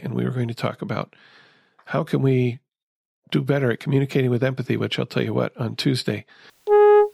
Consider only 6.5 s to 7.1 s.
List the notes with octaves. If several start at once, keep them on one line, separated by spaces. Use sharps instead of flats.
G#4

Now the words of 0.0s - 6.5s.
And we were going to talk about how can we do better at communicating with empathy, which I'll tell you what, on Tuesday,